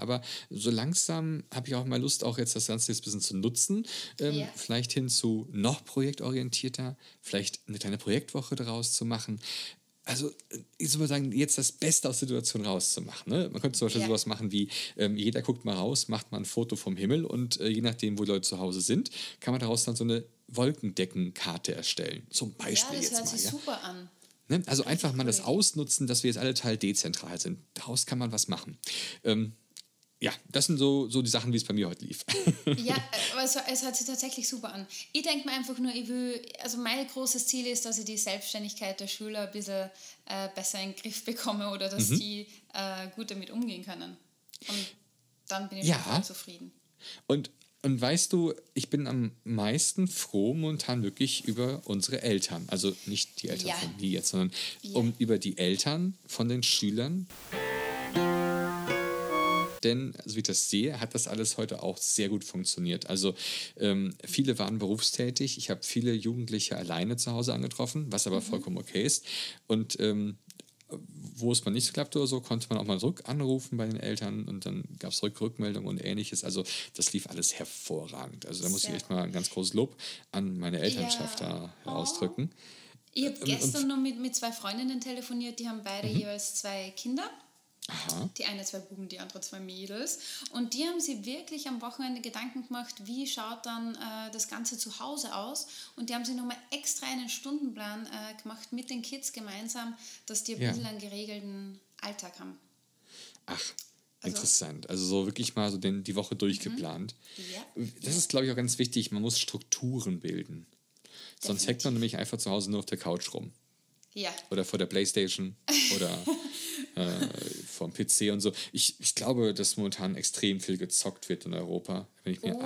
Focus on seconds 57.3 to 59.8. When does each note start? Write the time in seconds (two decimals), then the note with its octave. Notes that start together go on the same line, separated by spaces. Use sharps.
57.53 G3 C4 A4
58.15 F3 C4 F4
58.87 F4 B4 C#5
59.30 D#4 C#6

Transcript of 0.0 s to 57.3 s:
Aber so langsam habe ich auch mal Lust, auch jetzt das Ganze jetzt ein bisschen zu nutzen. Ähm, ja. Vielleicht hin zu noch projektorientierter, vielleicht eine kleine Projektwoche daraus zu machen also ich würde sagen, jetzt das Beste aus der Situation rauszumachen. Ne? Man könnte zum Beispiel ja. sowas machen wie, ähm, jeder guckt mal raus, macht mal ein Foto vom Himmel und äh, je nachdem, wo die Leute zu Hause sind, kann man daraus dann so eine Wolkendeckenkarte erstellen. Zum Beispiel ja, das hört jetzt mal. Sich ja? super an. Ne? Also einfach mal das ausnutzen, dass wir jetzt alle Teil dezentral sind. Daraus kann man was machen. Ähm, ja, das sind so, so die Sachen, wie es bei mir heute lief. ja, aber es, es hört sich tatsächlich super an. Ich denke mir einfach nur, ich will, also mein großes Ziel ist, dass ich die Selbstständigkeit der Schüler ein bisschen äh, besser in den Griff bekomme oder dass mhm. die äh, gut damit umgehen können. Und dann bin ich ja. zufrieden. Und und weißt du, ich bin am meisten froh momentan wirklich über unsere Eltern. Also nicht die Eltern ja. von mir jetzt, sondern ja. um, über die Eltern von den Schülern.